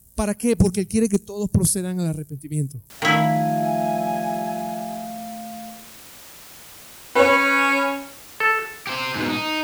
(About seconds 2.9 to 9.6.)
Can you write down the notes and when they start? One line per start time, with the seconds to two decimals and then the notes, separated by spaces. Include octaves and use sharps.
3.02 D#3 F3 G3 A3 E4 E5 F5 G#5
7.15 C#4 B4 C#5
8.40 A4
8.87 G4 C5
9.15 G#2 B2
9.29 D#4